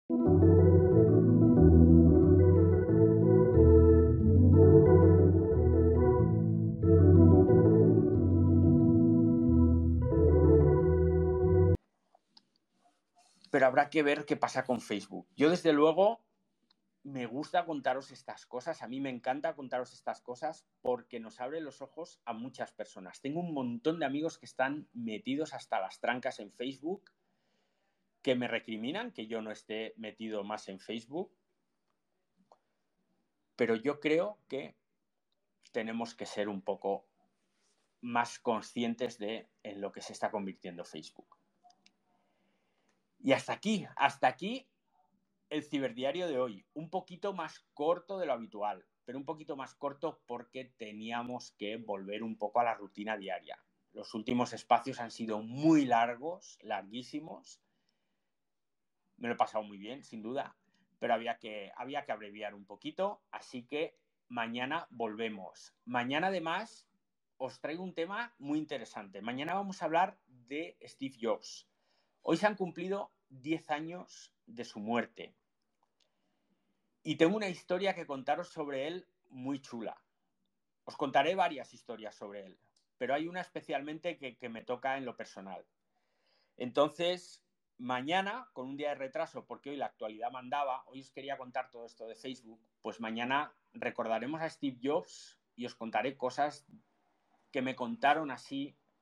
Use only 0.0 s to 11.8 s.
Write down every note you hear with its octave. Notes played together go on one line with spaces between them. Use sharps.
B3 E4
E4
F#2 E3 D4 F#4
E4 A4
F#4 B4
F#4 B4
A2 E3 E4 A4
D4 F#4
B3
B3 E4
E2 E3 D4 F#4
B3
B3 E4
D4 F#4
E4
F#2 E3 D4 F#4
F#4 B4
E4 A4
F#4 B4
A2 E3 E4 A4
F#4 B4
E2 B2 E4 A4
F#2 D3 A3
B3
E4 A4
F#4
E4 A4
F#2 E3 F#4 B4
E4 A4
D4 F#4
E4 A4
A4
E2 B2 F#4 B4
E4 A4
F#4 B4
A2 E3
F#2 E3 E4 A4
D4 F#4
B3 E4
D4 F#4
A2 E3 F#4 B4
E4 A4
D4 F#4
D4 F#4
F#2 D3 B3 E4
B3 E4
B3 E4
B3 E4
A2 E3
E2 B2
B4
E2 D3 E4 A4
F#4 B4
E4 A4
F#4 B4
E2 E3
F#2 E3